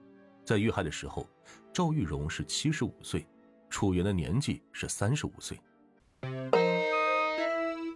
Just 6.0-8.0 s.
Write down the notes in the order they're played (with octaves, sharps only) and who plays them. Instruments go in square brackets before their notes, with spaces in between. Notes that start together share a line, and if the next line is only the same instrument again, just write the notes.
[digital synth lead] C3
[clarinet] F3 [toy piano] A#4 [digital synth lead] C5 [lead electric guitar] D#5 A#5
[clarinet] D#6
[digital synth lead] E4 [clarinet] E5